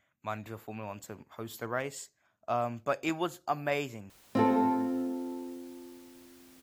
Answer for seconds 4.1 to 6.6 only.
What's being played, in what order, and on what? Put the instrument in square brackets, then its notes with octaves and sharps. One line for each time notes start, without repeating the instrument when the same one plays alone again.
[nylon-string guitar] C4 F4 A4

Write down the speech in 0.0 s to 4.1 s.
Manager Formula One to host the race. Um, but it was amazing.